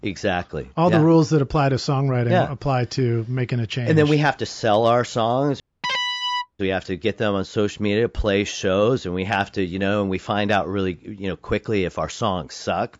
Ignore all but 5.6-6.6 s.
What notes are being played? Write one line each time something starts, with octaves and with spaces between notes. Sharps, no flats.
B5
C5
B5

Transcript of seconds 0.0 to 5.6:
exactly All Yeah. the rules that apply to songwriting Yeah. apply to making a change. And then we have to sell our songs.